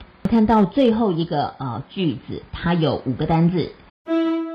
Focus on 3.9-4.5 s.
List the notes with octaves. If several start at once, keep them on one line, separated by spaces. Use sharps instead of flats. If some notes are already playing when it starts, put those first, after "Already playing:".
E4